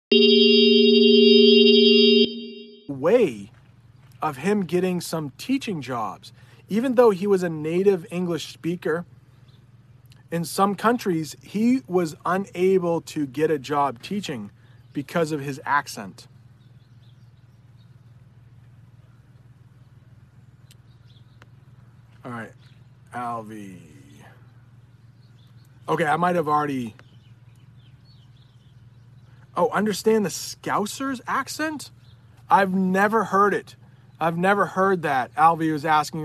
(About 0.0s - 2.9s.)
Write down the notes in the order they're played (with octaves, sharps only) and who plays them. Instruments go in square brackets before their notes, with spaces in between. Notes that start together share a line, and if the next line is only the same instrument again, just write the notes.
[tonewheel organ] A#3 G4 G#4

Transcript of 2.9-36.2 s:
way of him getting some teaching jobs. Even though he was a native English speaker, in some countries, he was unable to get a job teaching because of his accent. All right, Alvi. Okay, I might have already. Oh, understand the Scouser's accent? I've never heard it. I've never heard that. Alvi was asking